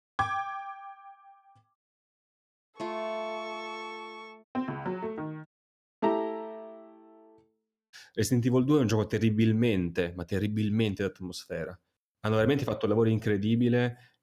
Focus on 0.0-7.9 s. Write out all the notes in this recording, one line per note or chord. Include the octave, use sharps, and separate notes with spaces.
G5 D6 G#6
A3 F4 A4 C#6
C4
C#2
F#3
A3
D#3
A3 E4 G4 A#5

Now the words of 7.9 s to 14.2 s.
Resident Evil 2 è un gioco terribilmente, ma terribilmente d'atmosfera. Hanno veramente fatto un lavoro incredibile.